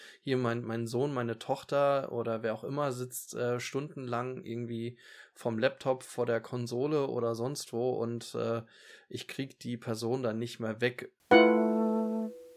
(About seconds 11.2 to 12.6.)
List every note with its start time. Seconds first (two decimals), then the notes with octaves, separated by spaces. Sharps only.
11.31 A3 E4 F4 B4 F#5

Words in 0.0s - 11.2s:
hier mein, mein Sohn, meine Tochter oder wer auch immer sitzt äh, stundenlang irgendwie vom Laptop vor der Konsole oder sonst wo und äh, ich krieg die Person dann nicht mehr weg.